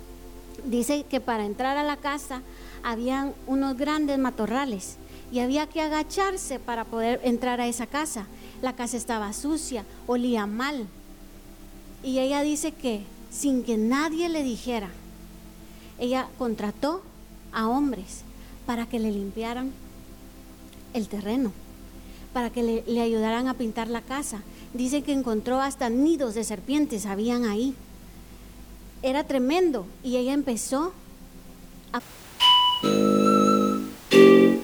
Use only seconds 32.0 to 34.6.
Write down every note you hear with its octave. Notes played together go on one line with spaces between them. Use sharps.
B5
G#1 E6
F#1 G4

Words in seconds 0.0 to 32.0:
Dice que para entrar a la casa habían unos grandes matorrales y había que agacharse para poder entrar a esa casa. La casa estaba sucia, olía mal. Y ella dice que sin que nadie le dijera. Ella contrató a hombres para que le limpiaran el terreno, para que le, ayudaran a pintar la casa. Dice que encontró hasta nidos de serpientes, habían ahí. Era tremendo y ella empezó a